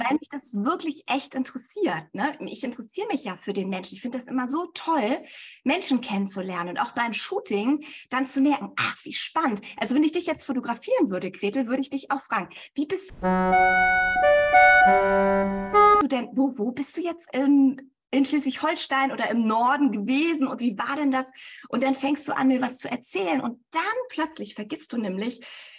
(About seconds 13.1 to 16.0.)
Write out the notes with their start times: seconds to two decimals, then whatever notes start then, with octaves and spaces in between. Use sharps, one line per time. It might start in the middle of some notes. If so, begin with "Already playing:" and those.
13.23 F#3
13.52 F#5
14.23 D5
14.53 F#5
14.86 G3
15.73 G#4